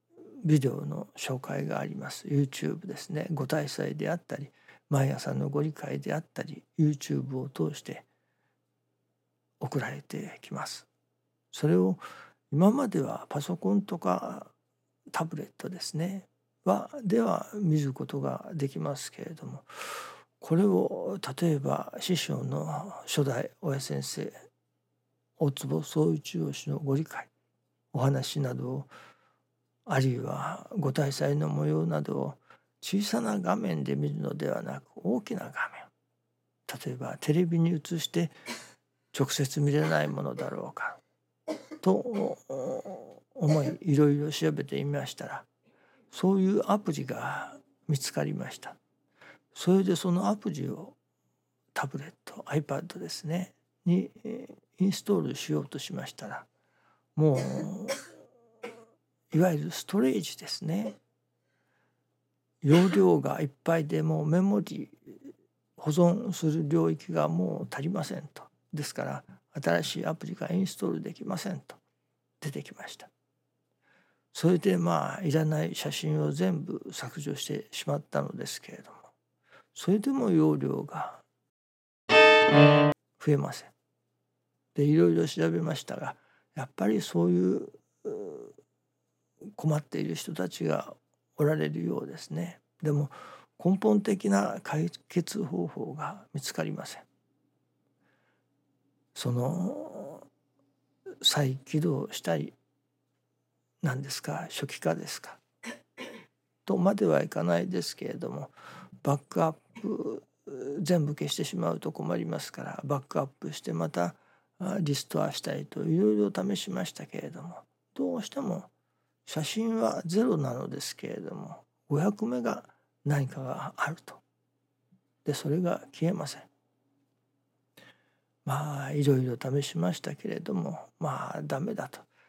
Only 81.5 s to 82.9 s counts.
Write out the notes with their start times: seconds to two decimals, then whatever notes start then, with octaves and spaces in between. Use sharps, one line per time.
82.09 D#4 A4
82.51 D3 D#3